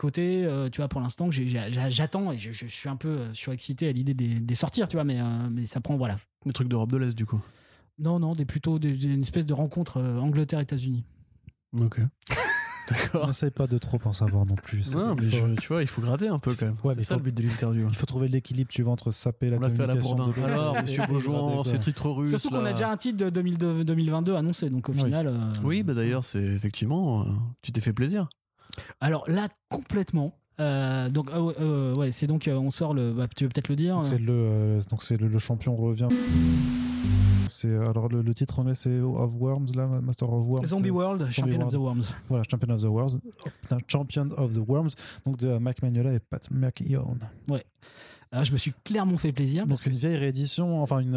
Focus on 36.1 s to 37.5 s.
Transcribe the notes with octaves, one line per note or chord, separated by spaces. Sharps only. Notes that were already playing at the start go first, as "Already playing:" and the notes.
Already playing: B3
E1 E2 C#3
G1 G2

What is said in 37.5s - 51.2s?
C'est alors le, le titre anglais c'est of Worms là, Master of Worms. Zombie World, Champion of the Worms. Voilà, Champion of the Worms. Oh, Champion of the Worms. Donc de Mike Magnola et Pat McKeown. Alors, je me suis clairement fait plaisir parce Donc que une vieille réédition, enfin une